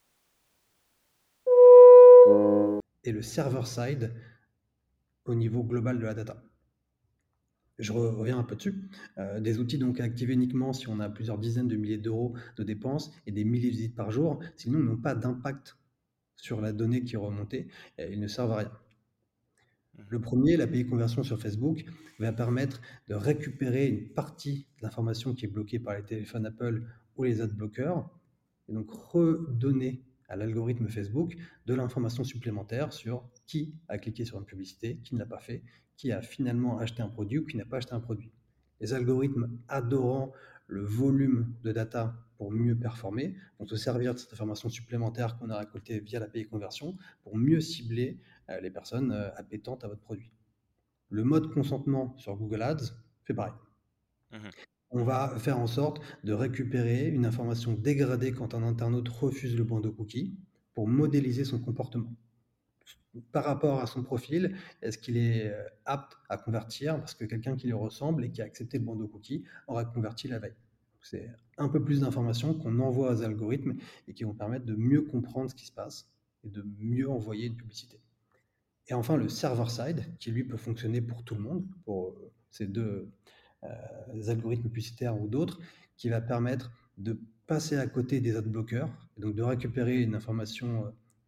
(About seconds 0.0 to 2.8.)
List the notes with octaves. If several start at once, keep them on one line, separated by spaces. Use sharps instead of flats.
B4
G#2